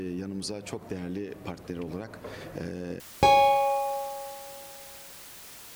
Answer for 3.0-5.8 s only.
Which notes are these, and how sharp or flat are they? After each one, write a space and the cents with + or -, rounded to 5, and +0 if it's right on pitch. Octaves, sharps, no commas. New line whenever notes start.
C#5 +0 G#5 -20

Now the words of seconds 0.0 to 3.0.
yanımıza çok değerli partner olarak e,